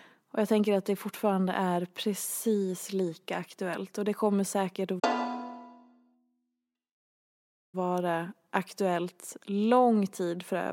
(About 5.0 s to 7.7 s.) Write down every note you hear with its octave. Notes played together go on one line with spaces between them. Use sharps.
B3 E4 F4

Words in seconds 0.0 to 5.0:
Och jag tänker att det fortfarande är precis lika aktuellt och det kommer säkert att